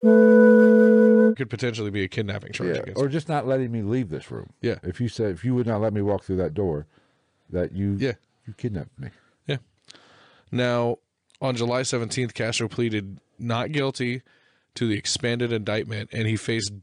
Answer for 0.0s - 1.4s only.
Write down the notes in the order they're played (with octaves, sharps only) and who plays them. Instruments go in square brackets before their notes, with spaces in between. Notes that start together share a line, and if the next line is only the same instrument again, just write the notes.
[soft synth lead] A3 [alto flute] B4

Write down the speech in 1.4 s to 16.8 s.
could potentially be a kidnapping charge yeah, or just not letting me leave this room. Yeah. If you said if you would not let me walk through that door, that you Yeah. you kidnapped me. yeah now on july 17th castro pleaded not guilty to the expanded indictment and he faced